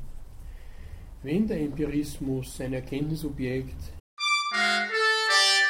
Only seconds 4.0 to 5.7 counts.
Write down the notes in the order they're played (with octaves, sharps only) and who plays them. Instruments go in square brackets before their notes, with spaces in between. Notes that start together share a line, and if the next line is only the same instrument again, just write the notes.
[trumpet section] D6
G#3 F#4 F5
A4
G4 D5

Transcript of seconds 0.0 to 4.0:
Wenn der Empirismus sein Erkenntnisobjekt